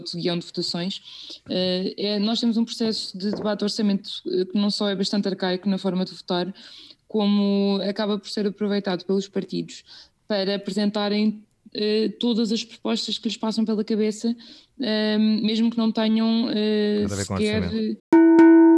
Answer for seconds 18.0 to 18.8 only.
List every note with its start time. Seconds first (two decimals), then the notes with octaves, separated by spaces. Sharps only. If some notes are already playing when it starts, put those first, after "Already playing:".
18.13 E4
18.39 E4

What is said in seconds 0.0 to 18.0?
de guião de votações. É, nós temos um processo de debate orçamento que não só é bastante arcaico na forma de votar, como acaba por ser aproveitado pelos partidos para apresentarem uh, todas as propostas que lhes passam pela cabeça, uh, mesmo que não tenham uh, sequer